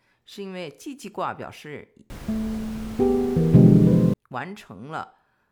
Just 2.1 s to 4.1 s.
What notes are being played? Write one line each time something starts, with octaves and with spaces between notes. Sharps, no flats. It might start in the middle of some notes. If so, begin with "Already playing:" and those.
A3
B3 G4 G#4
E3 A#4
B2 D3 E3 F3 G#3 G4
B4 C5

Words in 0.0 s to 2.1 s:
是因为既济卦表示